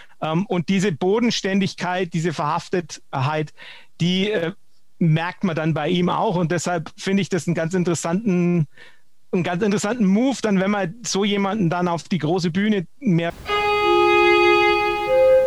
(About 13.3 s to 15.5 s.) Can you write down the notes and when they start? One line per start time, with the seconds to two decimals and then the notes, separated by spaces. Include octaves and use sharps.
13.47 G#4
13.81 F4
15.07 C5